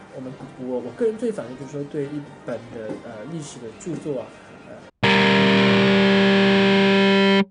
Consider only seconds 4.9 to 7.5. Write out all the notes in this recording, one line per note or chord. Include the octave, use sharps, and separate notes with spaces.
G3 A#4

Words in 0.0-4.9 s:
我们我我个人最反对就是说对一本的呃历史的著作啊，呃